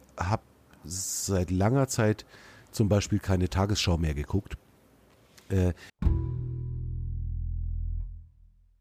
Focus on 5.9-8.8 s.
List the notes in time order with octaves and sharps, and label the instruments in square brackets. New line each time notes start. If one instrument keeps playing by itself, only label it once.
[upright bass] E1 E4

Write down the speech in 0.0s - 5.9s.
habe seit langer Zeit zum Beispiel keine Tagesschau mehr geguckt. Äh,